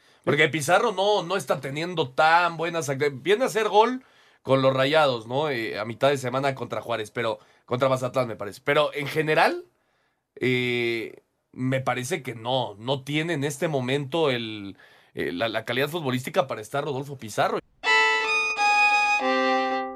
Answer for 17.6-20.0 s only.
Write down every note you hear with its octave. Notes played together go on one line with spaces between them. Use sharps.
A4 B5
D#6
G#5 D#6
C4 G4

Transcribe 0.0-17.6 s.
Porque Pizarro no, no está teniendo tan buenas Viene a hacer gol con los rayados, ¿no? Eh, a mitad de semana contra Juárez, pero contra Mazatlán me parece. Pero en general, eh, me parece que no, no tiene en este momento el, eh, la, calidad futbolística para estar Rodolfo Pizarro.